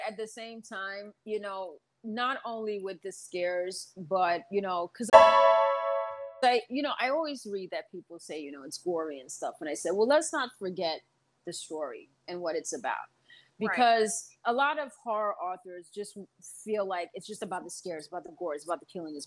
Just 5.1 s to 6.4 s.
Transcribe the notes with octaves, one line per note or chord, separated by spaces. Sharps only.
C#5 E5 A5 B5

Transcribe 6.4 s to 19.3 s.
i you know i always read that people say you know it's gory and stuff. And i said well let's not forget the story and what it's about because right. a lot of horror authors just feel like it's just about the scares about the gore it's about the killing it's